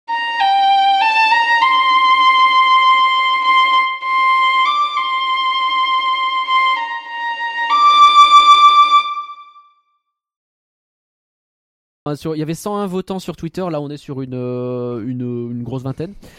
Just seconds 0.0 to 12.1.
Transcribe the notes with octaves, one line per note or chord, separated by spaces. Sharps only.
A#5
G5
A5
A#5
C6
C6
C6
D6
C6
C6
A#5
A#5
D6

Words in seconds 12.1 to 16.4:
hein. Sur, il y avait 101 votants sur Twitter. Là, on est sur une euh, grosse vingtaine,